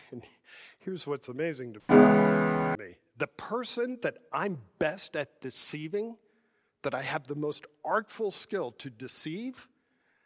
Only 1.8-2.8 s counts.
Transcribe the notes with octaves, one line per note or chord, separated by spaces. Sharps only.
C#2 C#3 E3 B3